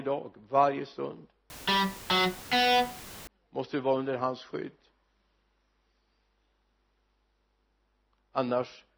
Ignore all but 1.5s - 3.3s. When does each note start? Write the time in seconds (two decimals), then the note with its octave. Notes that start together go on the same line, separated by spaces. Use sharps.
1.69 G3
2.11 F#3
2.53 B3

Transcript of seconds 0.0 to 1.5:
dag, varje stund